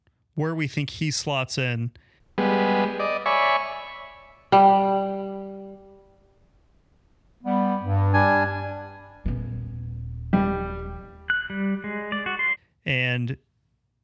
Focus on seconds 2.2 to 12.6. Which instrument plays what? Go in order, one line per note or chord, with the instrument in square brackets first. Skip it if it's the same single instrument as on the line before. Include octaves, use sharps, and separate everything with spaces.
[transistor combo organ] G3 G#3 B3
D5 D#5
C#5 D5 E5 G#5 B5 C#6
[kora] G3
[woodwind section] G3 B3
G2
[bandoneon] G3 D4 G#5
[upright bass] D#1 B3
[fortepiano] G3
[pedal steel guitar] F#6
G3
G#3
D5
F#4
C6